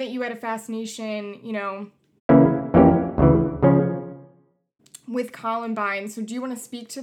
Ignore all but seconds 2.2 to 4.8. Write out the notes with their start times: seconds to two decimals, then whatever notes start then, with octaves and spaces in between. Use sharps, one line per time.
2.29 C#3 E3 A#3 C#4 E4
2.74 F2 E3 A#3 C#4 G4
3.18 D2 C#3 E3
3.63 C#3 F3 C#4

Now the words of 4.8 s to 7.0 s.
with Columbine. So do you want to speak to